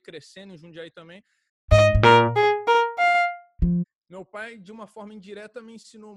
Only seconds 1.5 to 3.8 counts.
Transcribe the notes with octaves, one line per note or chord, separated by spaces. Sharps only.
G#2 D#5
G#2
A#2 A#4
G#4
A#4
F5
F3